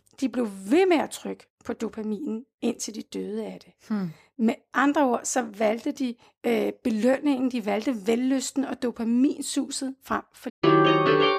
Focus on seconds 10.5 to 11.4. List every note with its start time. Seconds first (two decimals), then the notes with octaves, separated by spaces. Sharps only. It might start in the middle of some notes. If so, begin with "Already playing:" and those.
10.63 D#3 F#3 E4 G4
10.85 C#5 D#5 A#5
11.06 D4 G4 A4 B4
11.20 C#5 A#5 C6 D6